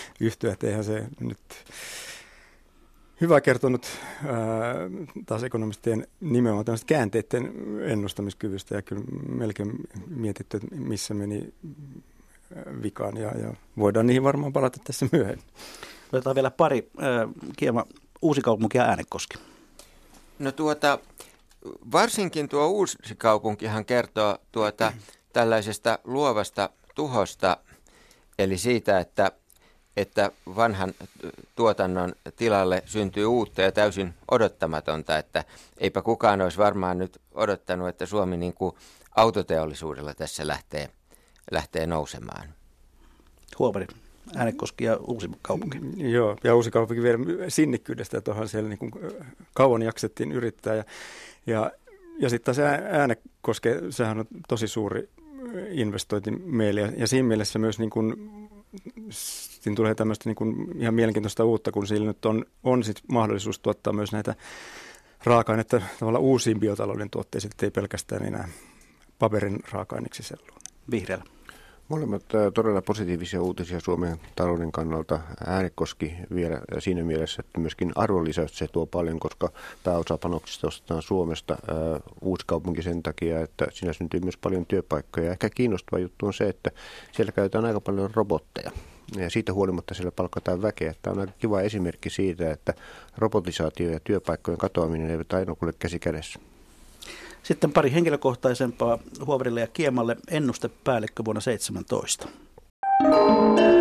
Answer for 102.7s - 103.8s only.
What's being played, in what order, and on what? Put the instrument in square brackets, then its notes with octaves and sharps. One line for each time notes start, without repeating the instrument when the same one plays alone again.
[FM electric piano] G5
[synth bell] C#4 [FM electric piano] D#4 D#5
[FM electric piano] G#4 A#4 [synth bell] A5 C6
[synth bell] A3
F4 D5 E5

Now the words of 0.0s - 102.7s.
yhtyä, että eihän se nyt hyvä kertonut ää, taas ekonomistien nimenomaan tämmöistä käänteiden ennustamiskyvystä ja kyllä melkein mietitty, että missä meni vikaan ja, ja voidaan niihin varmaan palata tässä myöhemmin. Otetaan vielä pari äh, kiema Uusikaupunki ja Äänekoski. No tuota, varsinkin tuo Uusikaupunkihan kertoo tuota tällaisesta luovasta tuhosta, eli siitä, että, että vanhan tuotannon tilalle syntyy uutta ja täysin odottamatonta, että eipä kukaan olisi varmaan nyt odottanut, että Suomi niin kuin autoteollisuudella tässä lähtee, lähtee nousemaan. Huomari. Äänekoski ja Uusi kaupunki. Joo, ja Uusi kaupunki vielä sinnikkyydestä, että onhan siellä niin kuin kauan jaksettiin yrittää. Ja, ja, ja sitten se Äänekoske, sehän on tosi suuri investointi meille. Ja, siinä mielessä myös niin kuin, siinä tulee tämmöistä niin kuin ihan mielenkiintoista uutta, kun sillä nyt on, on sit mahdollisuus tuottaa myös näitä raaka-ainetta tavallaan uusiin biotalouden tuotteisiin, ei pelkästään enää paperin raaka-aineeksi selluun. Vihreällä. Molemmat todella positiivisia uutisia Suomen talouden kannalta. Äänekoski vielä siinä mielessä, että myöskin arvonlisäys se tuo paljon, koska pääosa panoksista ostetaan Suomesta uusi kaupunki sen takia, että siinä syntyy myös paljon työpaikkoja. Ehkä kiinnostava juttu on se, että siellä käytetään aika paljon robotteja. Ja siitä huolimatta siellä palkataan väkeä. Tämä on aika kiva esimerkki siitä, että robotisaatio ja työpaikkojen katoaminen eivät aina kulje käsi kädessä. Sitten pari henkilökohtaisempaa Huoverille ja Kiemalle ennustepäällikkö vuonna 17.